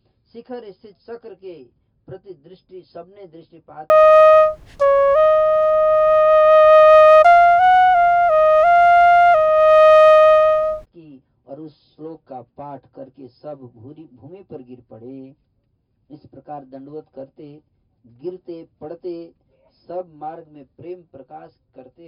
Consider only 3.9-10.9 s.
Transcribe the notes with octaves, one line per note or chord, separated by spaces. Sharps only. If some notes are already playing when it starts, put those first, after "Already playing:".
Already playing: D#5
C#5
D#5
F5
F#5
F5
D#5
F5
D#5